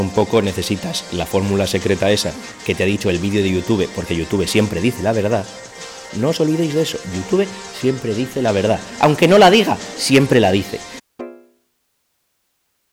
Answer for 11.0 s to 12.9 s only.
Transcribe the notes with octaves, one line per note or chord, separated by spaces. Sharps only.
B3 F4 G#4 C5 D5 E5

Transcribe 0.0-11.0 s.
un poco necesitas la fórmula secreta esa que te ha dicho el vídeo de YouTube, porque YouTube siempre dice la verdad. No os olvidéis de eso, YouTube siempre dice la verdad. Aunque no la diga, siempre la dice.